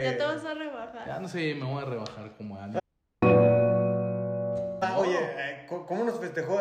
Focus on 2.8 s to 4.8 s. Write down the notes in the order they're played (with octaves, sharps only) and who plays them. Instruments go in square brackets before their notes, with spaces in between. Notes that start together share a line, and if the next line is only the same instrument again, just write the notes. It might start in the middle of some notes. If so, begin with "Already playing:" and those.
[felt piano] A#2 F#3 F#4 B4 C#6 D#7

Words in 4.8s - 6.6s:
Ah, oye, eh, ¿cómo nos festejó?